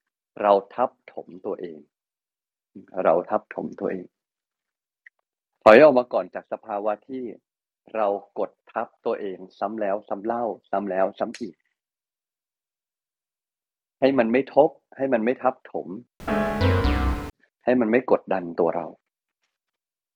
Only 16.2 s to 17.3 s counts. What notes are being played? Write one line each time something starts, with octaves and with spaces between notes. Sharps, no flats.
D2 G#3 A3
F#2 A#3 C4 B4
C2 D3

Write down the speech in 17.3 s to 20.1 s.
ให้มันไม่กดดันตัวเรา